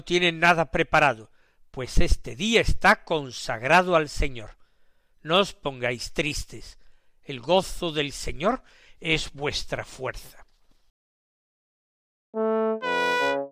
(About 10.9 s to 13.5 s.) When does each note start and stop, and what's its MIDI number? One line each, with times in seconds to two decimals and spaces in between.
12.35 12.73 57
12.83 13.14 41
12.83 13.34 71
13.19 13.41 49